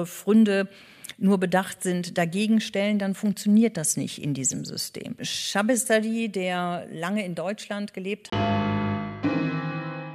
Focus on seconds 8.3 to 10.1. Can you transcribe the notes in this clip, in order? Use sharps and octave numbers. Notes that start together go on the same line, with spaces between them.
G#1 G2 F#7
D#3 E3 C4